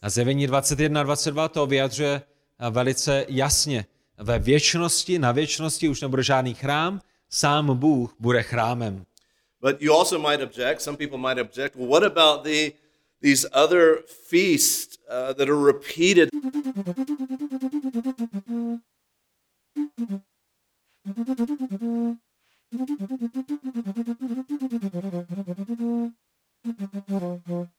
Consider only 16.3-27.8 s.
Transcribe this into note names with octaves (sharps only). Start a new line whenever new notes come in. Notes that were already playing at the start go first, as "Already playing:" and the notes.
D4
C4
D4
C4
G3
F3
C4
D4
C4
C4
D4
C4
C4
D4
C4
A#3
C4
A#3
G3
A#3
D4
A#3
G3
G3
A#3
C4
A#3
D4
C4
G3
A#3
A#3
C4
D4
G3
C4
A#3
C4
D4
C4
A#3
G3
A#3
A#3
C4
A#3
C4
D4
C4
A#3
G3
F3
G3
F3
F3
G3
F3
G3
A#3
A#3
A#3
G3
G3
G3
F3
F3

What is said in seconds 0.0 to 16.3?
A zjevení 21 a 22 to vyjadřuje eh, velice jasně. Ve věčnosti, na věčnosti už nebude žádný chrám, sám Bůh bude chrámem. But you also might object, some people might object, well, what about the these other feasts uh, that are repeated?